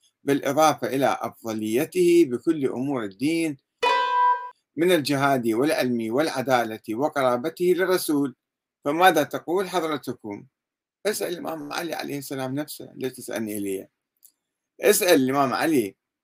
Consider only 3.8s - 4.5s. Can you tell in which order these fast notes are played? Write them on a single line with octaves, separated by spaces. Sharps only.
B4 B5 C5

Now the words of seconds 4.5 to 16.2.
من الجهاد والعلم والعدالة وقرابته للرسول. فماذا تقول حضرتكم؟ اسأل الإمام علي عليه السلام نفسه ليش تسألني لي. اسأل الإمام علي